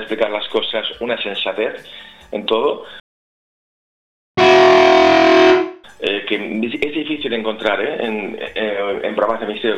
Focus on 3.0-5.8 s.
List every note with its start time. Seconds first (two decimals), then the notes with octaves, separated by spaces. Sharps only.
4.38 E4 F#4